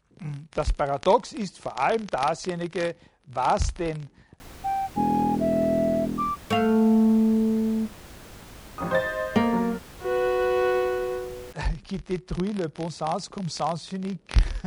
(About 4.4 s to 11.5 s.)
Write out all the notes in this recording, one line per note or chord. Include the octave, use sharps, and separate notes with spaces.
G5
E1 G#5
E5
D6
A3 F5
A1 F2 D#6
C5 D#5 A6
A#3
F#3 A#4
F#4 B4